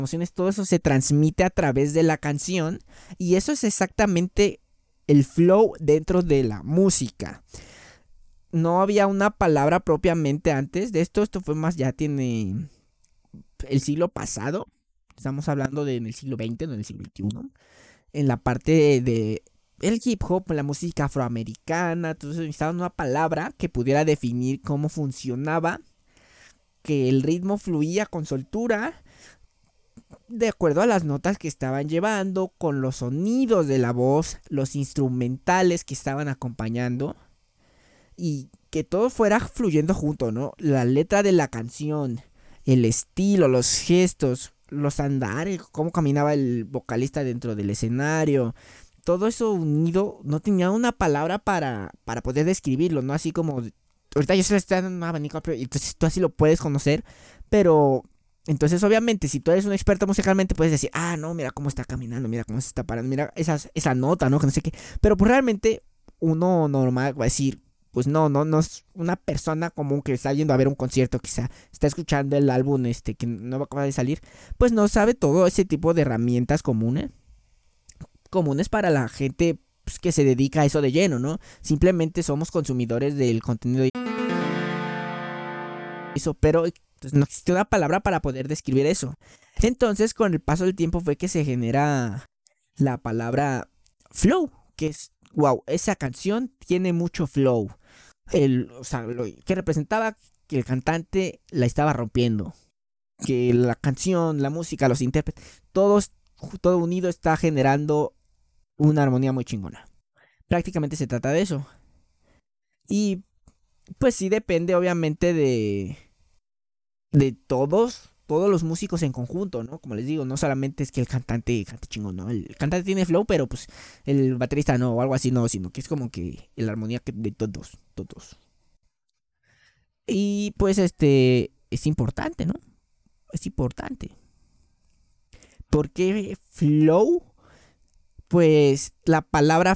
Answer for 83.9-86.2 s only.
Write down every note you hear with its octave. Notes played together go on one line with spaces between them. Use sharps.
B3
A3
B3
F3
D3